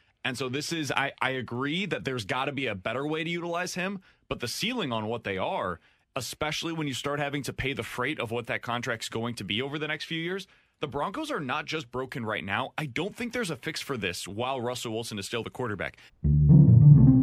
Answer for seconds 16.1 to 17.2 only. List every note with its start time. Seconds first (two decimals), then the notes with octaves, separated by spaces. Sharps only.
16.24 D2
16.49 D3 E3 F#3 C4
16.67 F#2 A#2
16.81 D3
16.94 C2 C3 E3 A3
17.07 C4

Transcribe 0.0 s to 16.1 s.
And so this is, I, I agree that there's got to be a better way to utilize him, but the ceiling on what they are especially when you start having to pay the freight of what that contract's going to be over the next few years. The Broncos are not just broken right now. I don't think there's a fix for this while Russell Wilson is still the quarterback.